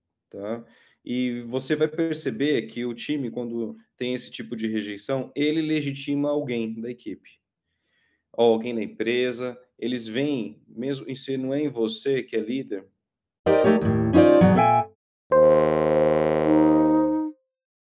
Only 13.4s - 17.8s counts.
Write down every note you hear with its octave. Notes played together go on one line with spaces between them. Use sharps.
D#4 G4 A#4 C5 D5 D#5
A3 D#4 G4 C#5
D#2 A2
C#4 D#4 F4 C5 D5
E2 G#2 B2 F#3
A#2 A4 E5 G5 G#5
D#2 C5
D#4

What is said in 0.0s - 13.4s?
tá? E você vai perceber que o time, quando tem esse tipo de rejeição, ele legitima alguém da equipe, ou alguém da empresa. Eles veem, mesmo se não é em você que é líder